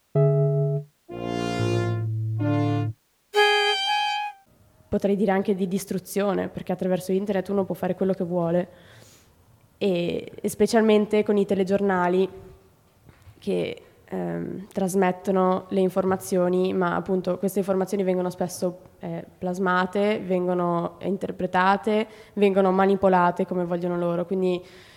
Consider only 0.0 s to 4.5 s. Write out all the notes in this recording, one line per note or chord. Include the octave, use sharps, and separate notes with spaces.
D3 G#4 E5
A#1 F4
A2
D3 D4 F4
G#4 G5
G#5